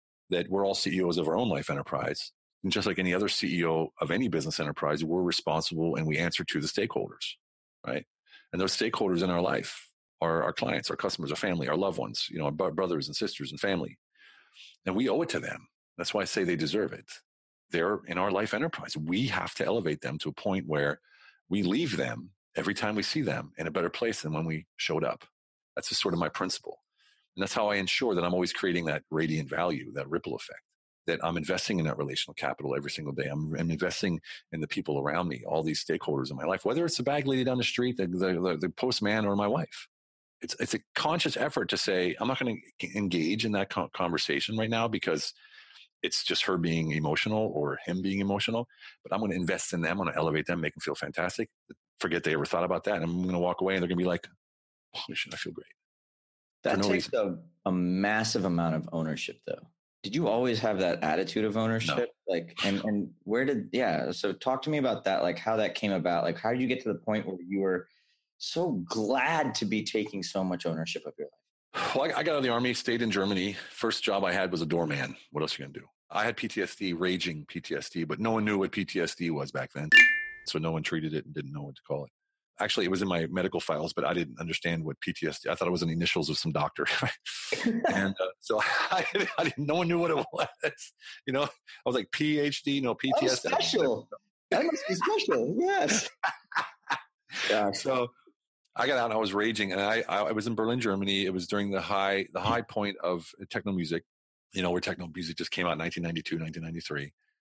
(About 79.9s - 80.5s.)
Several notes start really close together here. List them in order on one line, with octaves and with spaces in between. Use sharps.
A6 F7 D7 C7